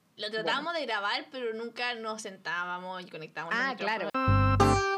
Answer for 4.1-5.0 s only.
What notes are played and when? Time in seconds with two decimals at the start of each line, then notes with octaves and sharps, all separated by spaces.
4.15 C4 E6
4.28 G1
4.60 D3 A3 C4 G4
4.76 G5